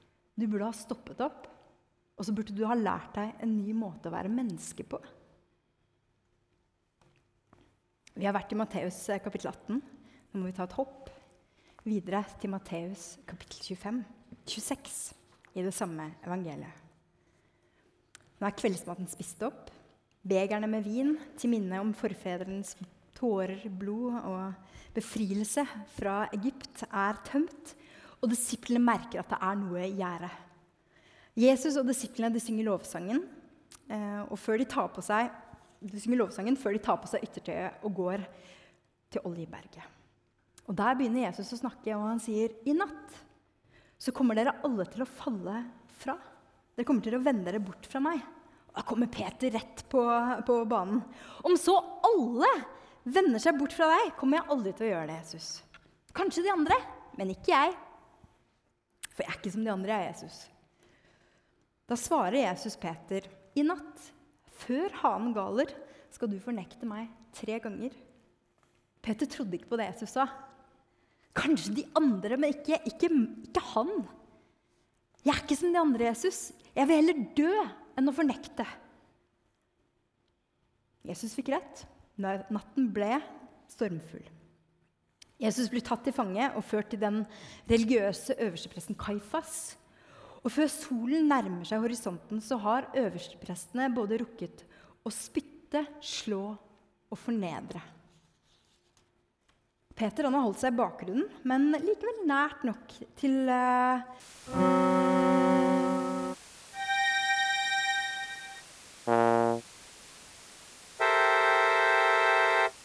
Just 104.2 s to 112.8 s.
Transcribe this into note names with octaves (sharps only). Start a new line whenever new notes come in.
F#3 C4
G5 A#6
A#2
G4 A4 A#4 C5 E5 G5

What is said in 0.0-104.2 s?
Du burde ha stoppet opp, og så burde du ha lært deg en ny måte å være menneske på. Vi har vært i Matteus eh, kapittel 18. Nå må vi ta et hopp videre til Matteus kapittel 25, 26 i det samme evangeliet. Nå er kveldsmaten spist opp. Begerne med vin til minne om forfedrenes tårer, blod og befrielse fra Egypt er tømt, og disiplene merker at det er noe i gjære. Jesus og disiplene de synger lovsangen, eh, og før de tar på seg de synger lovsangen før de tar på seg yttertøyet og går til Oljeberget. Og Der begynner Jesus å snakke, og han sier i natt så kommer dere alle til å falle fra. Dere kommer til å vende dere bort fra meg. Da kommer Peter rett på, på banen. Om så alle vender seg bort fra deg, kommer jeg aldri til å gjøre det, Jesus. Kanskje de andre, men ikke jeg. For jeg er ikke som de andre, jeg, Jesus. Da svarer Jesus Peter, i natt før hanen galer, skal du fornekte meg tre ganger. Peter trodde ikke på det Jesus sa. Kanskje de andre, men ikke, ikke, ikke han. Jeg er ikke som de andre, Jesus. Jeg vil heller dø enn å fornekte. Jesus fikk rett. Natten ble stormfull. Jesus blir tatt til fange og ført til den religiøse øverstepresten Kaifas. Og før solen nærmer seg horisonten, så har øversteprestene både rukket å spytte, slå og fornedre. Peter han har holdt seg i bakgrunnen, men likevel nært nok til, uh,